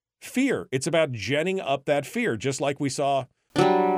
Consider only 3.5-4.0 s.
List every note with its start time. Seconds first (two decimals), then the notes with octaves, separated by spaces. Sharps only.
3.56 D4
3.58 F#3
3.61 G3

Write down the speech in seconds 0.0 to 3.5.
fear. It's about genning up that fear, just like we saw,